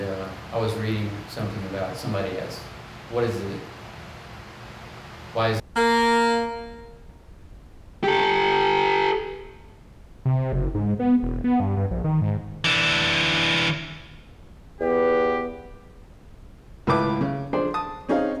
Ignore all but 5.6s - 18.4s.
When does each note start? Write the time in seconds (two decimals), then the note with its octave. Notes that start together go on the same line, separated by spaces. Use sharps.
5.76 A#3
8.03 G4 A4
10.25 C3
10.53 F#1
10.75 G#2
10.99 B3
11.23 E1
11.44 B3
11.60 G2
11.77 G2
11.91 A#1
12.04 D#3
12.21 G#2
12.65 E3 D4
14.80 E2 B3 G4
16.87 C#2 A2 B4 E5 A5 D6
17.21 C#3
17.53 F3 D4 G#4 C5 D5
17.74 A5 D#6
18.09 C4 C#4 D#4 G#4 F5